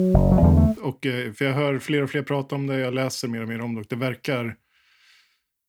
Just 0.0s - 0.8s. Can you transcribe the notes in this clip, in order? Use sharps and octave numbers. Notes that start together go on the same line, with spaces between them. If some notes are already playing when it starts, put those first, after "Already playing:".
Already playing: F#3
F#1
F#3
E2 D3 G3
A3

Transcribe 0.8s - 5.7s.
Och, eh, för jag hör fler och fler prata om det, jag läser mer och mer om det och det verkar